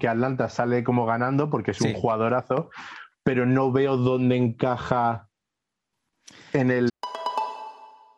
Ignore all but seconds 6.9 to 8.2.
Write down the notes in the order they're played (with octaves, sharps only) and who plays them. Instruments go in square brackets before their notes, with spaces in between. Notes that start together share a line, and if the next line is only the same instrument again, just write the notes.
[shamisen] B5
E5
B5
A5